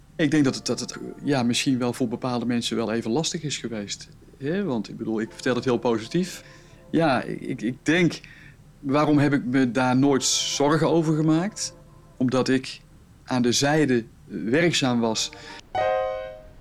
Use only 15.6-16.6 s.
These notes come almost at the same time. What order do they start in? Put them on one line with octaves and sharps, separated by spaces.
F#5 D#5 C5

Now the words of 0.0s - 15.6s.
Ik denk dat het, dat het ja, misschien wel voor bepaalde mensen wel even lastig is geweest. hè? want ik bedoel, ik vertel het heel positief. Ja, ik, ik denk, waarom heb ik me daar nooit zorgen over gemaakt? Omdat ik aan de zijde werkzaam was